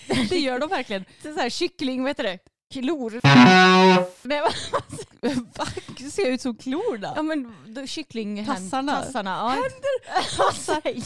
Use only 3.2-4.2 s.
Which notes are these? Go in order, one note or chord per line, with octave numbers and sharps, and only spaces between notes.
C#3
B2
F#3